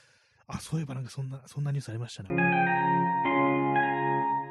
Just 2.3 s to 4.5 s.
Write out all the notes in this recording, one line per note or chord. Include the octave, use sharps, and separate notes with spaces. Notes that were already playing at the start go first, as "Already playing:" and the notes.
Already playing: C#3 F3
G#5
G5
A#5
C#3 G#3 C#4 F4 C6
G#5
A#5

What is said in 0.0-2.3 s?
あ、そういえばなんかそんな、そんなニュースありましたね。